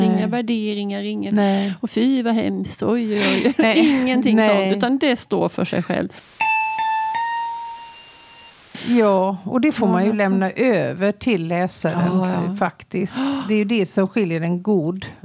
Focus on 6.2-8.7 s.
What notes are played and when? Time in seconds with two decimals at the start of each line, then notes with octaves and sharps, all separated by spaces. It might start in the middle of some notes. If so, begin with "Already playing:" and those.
6.41 A5
6.79 A5
7.15 A#5